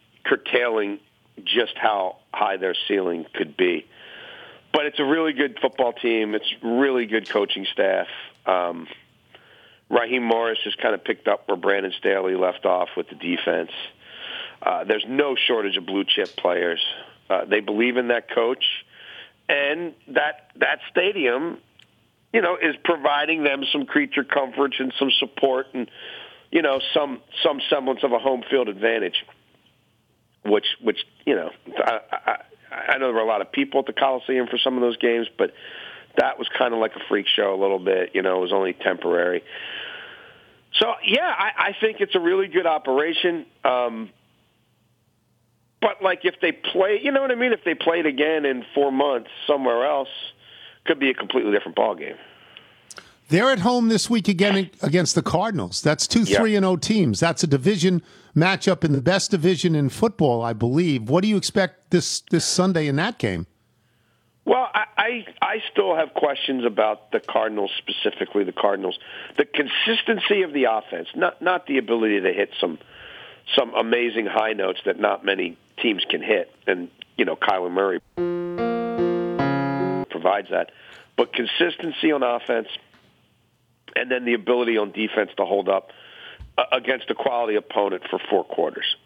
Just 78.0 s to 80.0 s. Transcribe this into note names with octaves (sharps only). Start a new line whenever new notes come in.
F3
A#3
F3
C#3
F#3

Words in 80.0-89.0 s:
provides that. But consistency on offense, and then the ability on defense to hold up uh, against a quality opponent for four quarters.